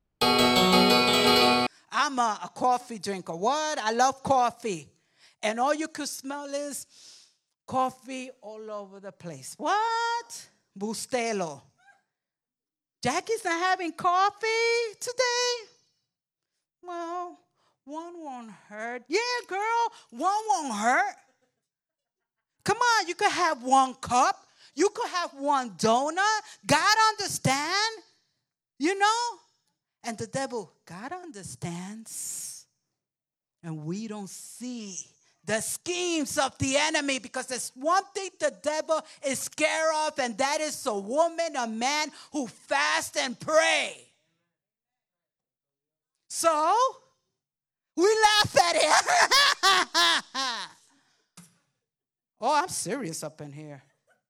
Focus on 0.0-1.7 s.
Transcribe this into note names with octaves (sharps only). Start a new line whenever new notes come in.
B2 G#4
B2 E5
F#3 C#5
B2 G#4
B2 B4
G#3
E5
B2 G#4
B4
B2